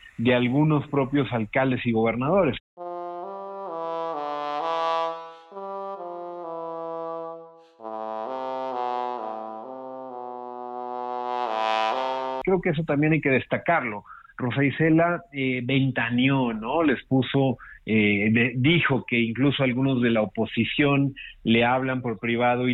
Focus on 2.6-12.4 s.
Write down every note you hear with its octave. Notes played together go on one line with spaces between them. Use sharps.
F3
G3
E3
D3
E3
G3
F3
E3
A2
C3
B2
A2
C3
B2
A2
C3